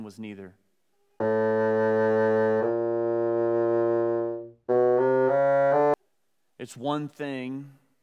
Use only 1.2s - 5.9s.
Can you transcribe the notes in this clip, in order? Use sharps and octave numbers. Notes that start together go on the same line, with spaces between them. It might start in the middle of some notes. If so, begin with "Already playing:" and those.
Already playing: A2
A#2
B2
C3
C#3
D3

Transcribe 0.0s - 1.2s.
was neither.